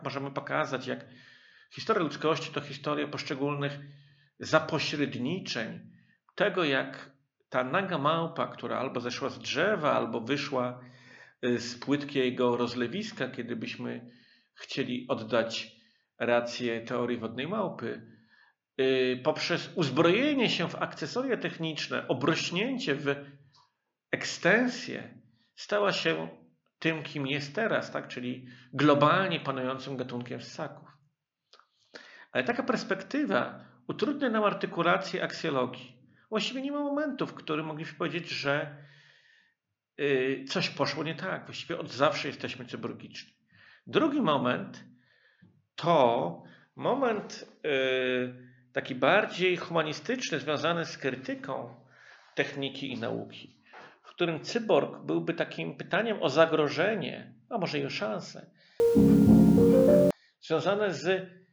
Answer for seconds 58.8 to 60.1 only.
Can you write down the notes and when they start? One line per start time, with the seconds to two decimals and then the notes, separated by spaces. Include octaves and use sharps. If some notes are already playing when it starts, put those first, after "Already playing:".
Already playing: A#4
58.95 D2 C#3 F3 G#3
59.26 D2 C#3 F3 G#3
59.56 D2 C#3 F#3 A#4
59.73 C5
59.88 C#3 F#3 D5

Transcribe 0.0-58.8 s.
Możemy pokazać, jak historia ludzkości to historia poszczególnych zapośredniczeń, tego jak ta naga małpa, która albo zeszła z drzewa, albo wyszła y, z płytkiego rozlewiska, kiedy byśmy chcieli oddać rację teorii wodnej małpy, Y, poprzez uzbrojenie się w akcesoria techniczne, obrośnięcie w ekstensję, stała się tym, kim jest teraz, tak? czyli globalnie panującym gatunkiem ssaków. Ale taka perspektywa utrudnia nam artykulację aksjologii. Właściwie nie ma momentu, w którym mogliśmy powiedzieć, że y, coś poszło nie tak. Właściwie od zawsze jesteśmy cyborgiczni. Drugi moment to moment yy, taki bardziej humanistyczny, związany z krytyką techniki i nauki, w którym cyborg byłby takim pytaniem o zagrożenie, a może i o szansę,